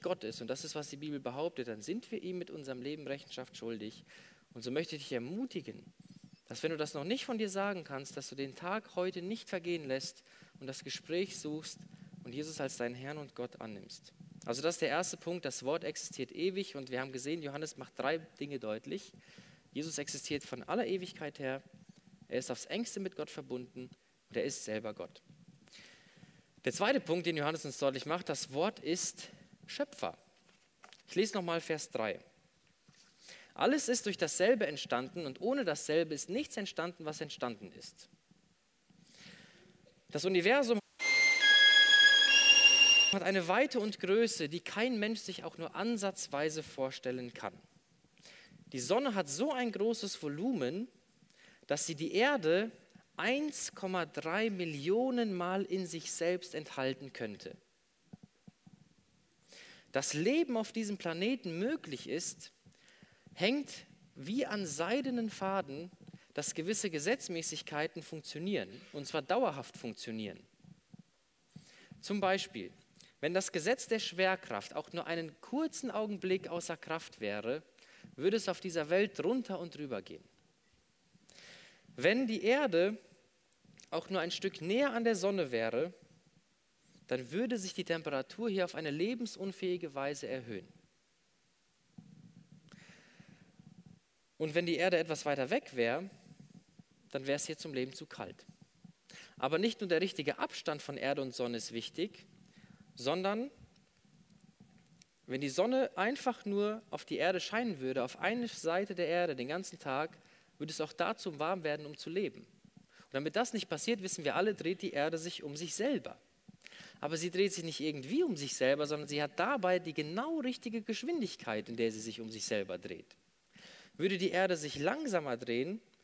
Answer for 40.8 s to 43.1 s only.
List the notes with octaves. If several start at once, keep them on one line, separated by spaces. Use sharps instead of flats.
C7
G#6
F7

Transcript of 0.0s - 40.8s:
Gott ist, und das ist, was die Bibel behauptet, dann sind wir ihm mit unserem Leben Rechenschaft schuldig. Und so möchte ich dich ermutigen, dass wenn du das noch nicht von dir sagen kannst, dass du den Tag heute nicht vergehen lässt und das Gespräch suchst und Jesus als deinen Herrn und Gott annimmst. Also das ist der erste Punkt, das Wort existiert ewig und wir haben gesehen, Johannes macht drei Dinge deutlich. Jesus existiert von aller Ewigkeit her, er ist aufs engste mit Gott verbunden und er ist selber Gott. Der zweite Punkt, den Johannes uns deutlich macht, das Wort ist Schöpfer. Ich lese nochmal Vers 3. Alles ist durch dasselbe entstanden und ohne dasselbe ist nichts entstanden, was entstanden ist. Das Universum